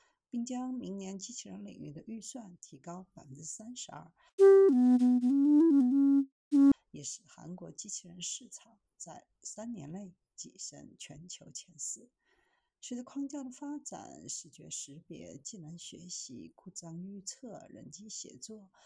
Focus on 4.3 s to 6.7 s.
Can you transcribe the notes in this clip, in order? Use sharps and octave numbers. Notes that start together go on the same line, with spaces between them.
G4
C#4
B3
B3
B3
C#4
D4
E4
C#4
B3
C#4
D4
C#4